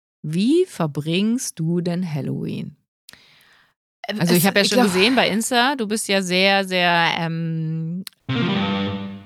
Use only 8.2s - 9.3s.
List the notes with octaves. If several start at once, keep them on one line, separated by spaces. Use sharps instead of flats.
C3
A#3
F3
G3
G2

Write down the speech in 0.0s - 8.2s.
Wie verbringst du denn Halloween? Also ich habe ja schon glaub, gesehen bei Insta, du bist ja sehr, sehr ähm,